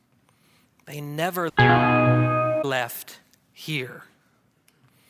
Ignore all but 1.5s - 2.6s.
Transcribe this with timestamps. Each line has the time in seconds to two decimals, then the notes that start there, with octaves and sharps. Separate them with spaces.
1.59 B2 G#4
1.69 F4
1.75 D#4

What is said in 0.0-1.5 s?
They never